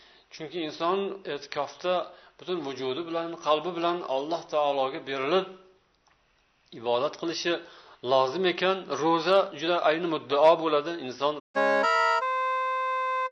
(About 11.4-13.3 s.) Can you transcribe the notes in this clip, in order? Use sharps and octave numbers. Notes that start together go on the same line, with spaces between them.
G#3 C#4 C#5
A#4 E5 A#5 B5
C5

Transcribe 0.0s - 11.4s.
Chunki inson e'tikofda butun vujudi bilan qalbi bilan alloh taologa berilib ibodat qilishi lozim ekan. Ro'za juda ayni muddao bo'ladi. Inson